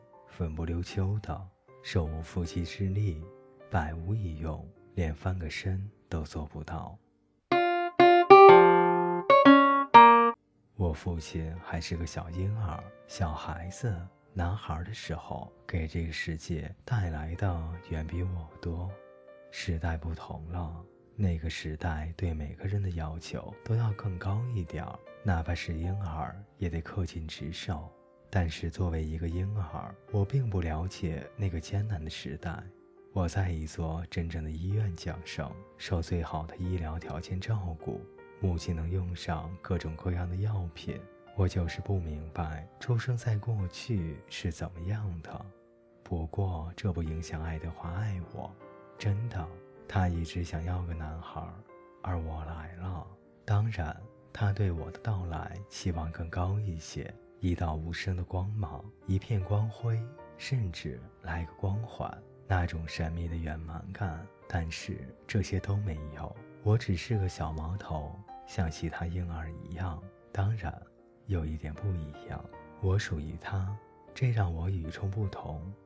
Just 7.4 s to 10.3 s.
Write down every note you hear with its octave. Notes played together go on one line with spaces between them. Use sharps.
F4
F4
G4
F3
C#5
C#4
A#3